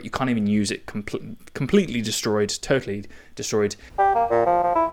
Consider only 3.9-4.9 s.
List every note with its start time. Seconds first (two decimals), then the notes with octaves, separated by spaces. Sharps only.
3.98 G4
4.15 A#3
4.30 A#2
4.46 F3
4.63 F3
4.75 E4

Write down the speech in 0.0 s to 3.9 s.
You can't even use it. Com- completely destroyed, totally destroyed.